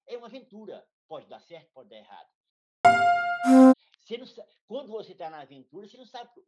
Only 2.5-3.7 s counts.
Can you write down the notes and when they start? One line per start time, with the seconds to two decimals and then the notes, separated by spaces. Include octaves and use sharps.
2.85 F5
3.45 C4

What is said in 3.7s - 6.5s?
Você não, quando você está na aventura, você não sabe